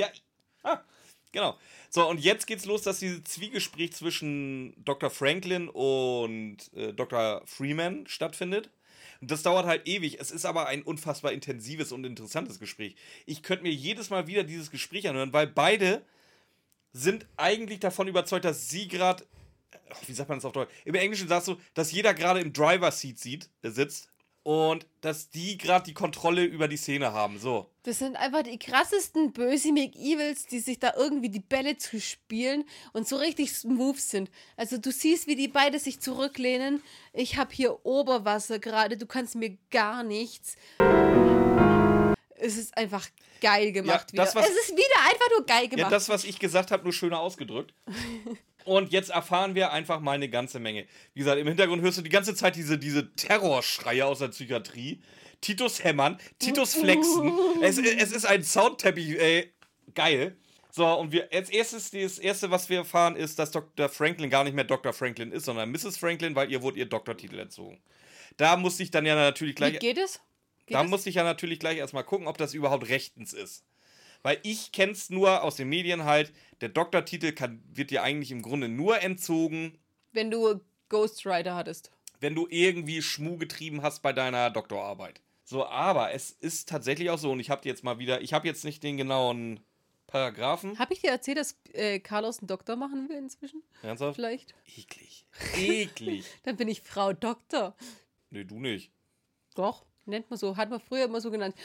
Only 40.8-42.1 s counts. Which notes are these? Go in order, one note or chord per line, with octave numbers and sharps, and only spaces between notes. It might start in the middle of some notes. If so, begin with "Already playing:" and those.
Already playing: D2 D3 G3 A#4 C5
E4 F#4
A#2 F#3 B3
G#2 D#3 G#3 F4
E4